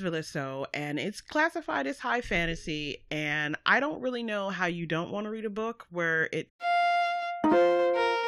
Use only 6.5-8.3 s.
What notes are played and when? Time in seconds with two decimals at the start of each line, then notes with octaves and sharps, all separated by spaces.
6.62 F5
7.44 D#4
7.51 F4 C5
7.95 A#4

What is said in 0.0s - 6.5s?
Villoso and it's classified as high fantasy. And I don't really know how you don't want to read a book where it